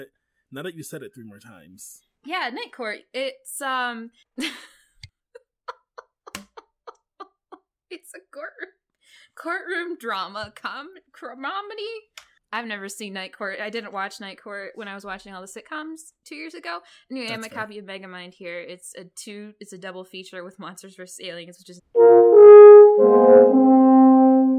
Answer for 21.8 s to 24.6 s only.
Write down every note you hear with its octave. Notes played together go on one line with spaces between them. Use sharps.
F4 A#4
G#4
G#3 A#3 B3 G#4 C5
C4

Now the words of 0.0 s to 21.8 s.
it, now that you said it three more times. Yeah, Night Court. It's um It's a courtroom courtroom drama com comedy. I've never seen Night Court. I didn't watch Night Court when I was watching all the sitcoms two years ago. Anyway, I have my That's fair. copy of Megamind here. It's a two it's a double feature with Monsters vs. Aliens, which is